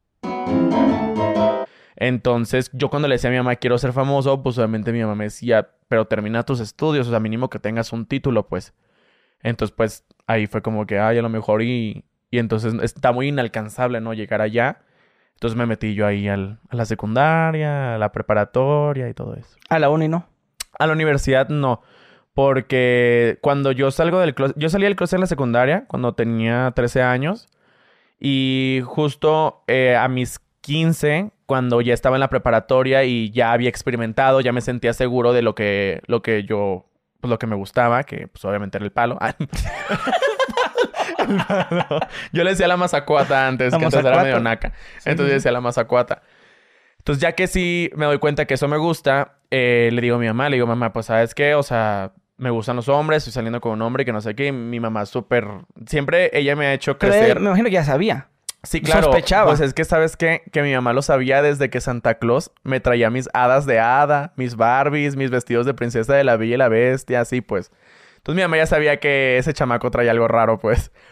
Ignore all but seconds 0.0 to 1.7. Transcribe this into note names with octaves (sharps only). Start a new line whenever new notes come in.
F#3 B3 F#4
E3 F3 G#3 C4
A3 A#3 C4 C#4 D#4 E4
D2 A3 E5 F#5 A5
D#4 E4 C5 D#5
G#3 D#4 G4 B4 C5 E5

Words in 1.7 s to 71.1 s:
Entonces, yo cuando le decía a mi mamá, quiero ser famoso, pues obviamente mi mamá me decía, pero termina tus estudios, o sea, mínimo que tengas un título, pues. Entonces, pues, ahí fue como que, ay, a lo mejor y... Y entonces está muy inalcanzable, ¿no? Llegar allá. Entonces me metí yo ahí al- a la secundaria, a la preparatoria y todo eso. A la uni, ¿no? A la universidad no. Porque cuando yo salgo del closet, yo salí del closet en la secundaria cuando tenía 13 años. Y justo eh, a mis 15, cuando ya estaba en la preparatoria y ya había experimentado, ya me sentía seguro de lo que, lo que yo, pues lo que me gustaba, que pues obviamente era el palo. El palo. Yo le decía la mazacuata antes, La que antes era medio naca. Entonces yo decía la mazacuata. Entonces, ya que sí me doy cuenta que eso me gusta, eh, le digo a mi mamá, le digo, mamá, pues, ¿sabes qué? O sea, me gustan los hombres, estoy saliendo con un hombre que no sé qué. y mi mamá súper... Siempre ella me ha hecho crecer. me imagino que ya sabía. Sí, claro. sospechaba. Pues es que, ¿sabes qué? Que mi mamá lo sabía desde que Santa Claus me traía mis hadas de hada, mis Barbies, mis vestidos de princesa de la Bella y la Bestia, así pues. Entonces mi mamá ya sabía que ese chamaco traía algo raro, pues.